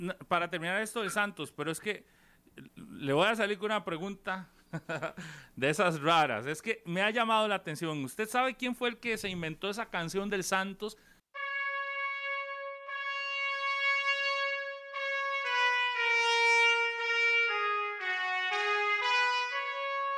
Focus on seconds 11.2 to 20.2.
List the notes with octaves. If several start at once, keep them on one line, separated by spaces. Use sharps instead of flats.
C#5
C#5
C#5
B4
A#4
A#4
G#4
F#4
G#4
B4
C#5